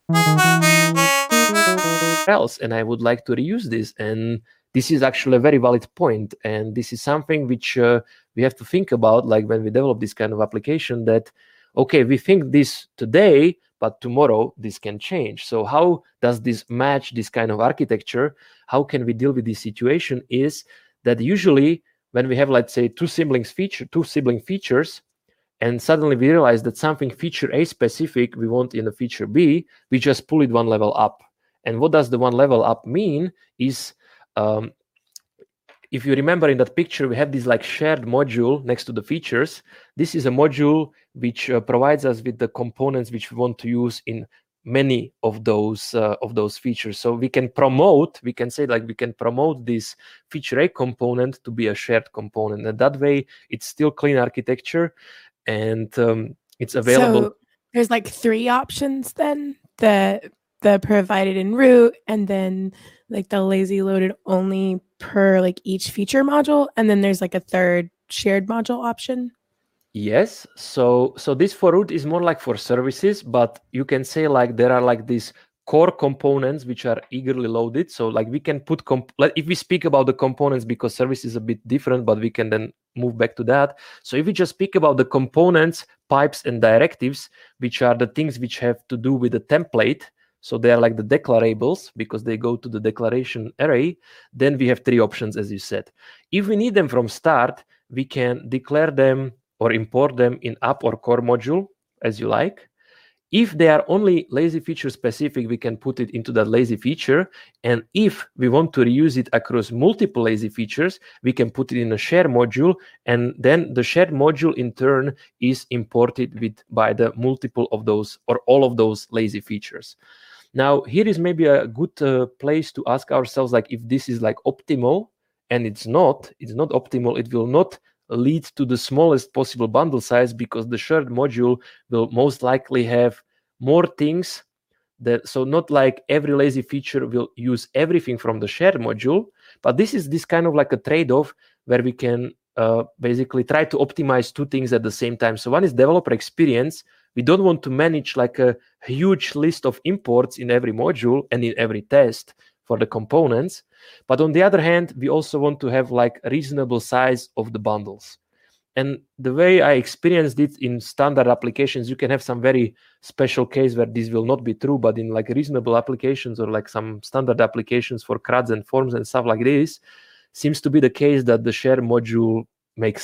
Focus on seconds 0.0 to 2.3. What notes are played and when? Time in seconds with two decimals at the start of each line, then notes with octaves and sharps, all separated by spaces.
0.09 E3
0.14 G#4
0.26 D#3
0.37 F#4
0.44 E3
0.62 D#4
0.96 C#4
1.31 A#3 D#4
1.49 G#3
1.54 E4
1.66 F#3
1.77 D#4
1.84 E3
2.01 E3